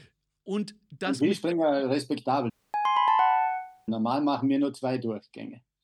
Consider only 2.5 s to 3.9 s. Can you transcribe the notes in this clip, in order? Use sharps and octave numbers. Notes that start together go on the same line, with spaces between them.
G#5
C6
B5
A5
F#5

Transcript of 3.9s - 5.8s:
Normal machen wir nur zwei Durchgänge.